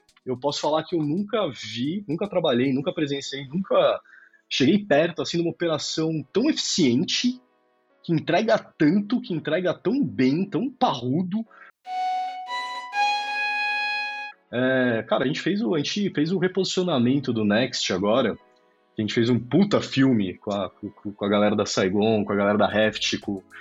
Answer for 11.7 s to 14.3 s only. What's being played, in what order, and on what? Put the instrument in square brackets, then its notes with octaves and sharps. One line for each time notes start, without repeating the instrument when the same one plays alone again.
[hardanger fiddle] F#5
B5
G#5
G#5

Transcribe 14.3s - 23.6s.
é, cara, a gente fez o a gente fez o reposicionamento do Next agora. A gente fez um puta filme com a, com, com a galera da Saigon, com a galera da Heft, com,